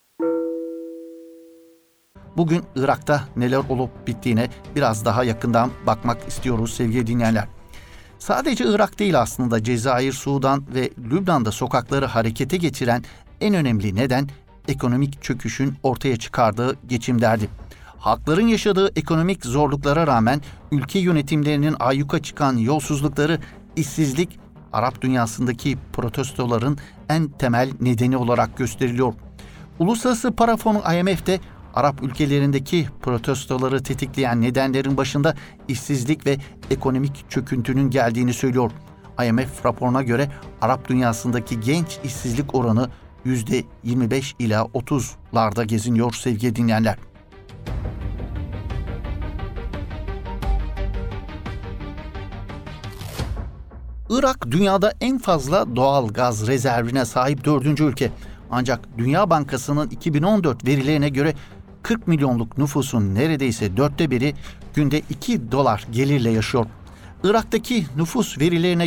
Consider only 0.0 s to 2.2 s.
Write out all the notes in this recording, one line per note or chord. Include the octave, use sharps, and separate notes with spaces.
E4 B4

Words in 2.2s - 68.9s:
Bugün Irak'ta neler olup bittiğine biraz daha yakından bakmak istiyoruz sevgili dinleyenler. Sadece Irak değil aslında Cezayir, Sudan ve Lübnan'da sokakları harekete geçiren en önemli neden ekonomik çöküşün ortaya çıkardığı geçim derdi. Halkların yaşadığı ekonomik zorluklara rağmen ülke yönetimlerinin ayyuka çıkan yolsuzlukları, işsizlik Arap dünyasındaki protestoların en temel nedeni olarak gösteriliyor. Uluslararası Para Fonu IMF'de Arap ülkelerindeki protestoları tetikleyen nedenlerin başında işsizlik ve ekonomik çöküntünün geldiğini söylüyor. IMF raporuna göre Arap dünyasındaki genç işsizlik oranı %25 ila 30'larda geziniyor sevgili dinleyenler. Irak dünyada en fazla doğal gaz rezervine sahip dördüncü ülke. Ancak Dünya Bankası'nın 2014 verilerine göre 40 milyonluk nüfusun neredeyse dörtte biri günde 2 dolar gelirle yaşıyor. Irak'taki nüfus verilerine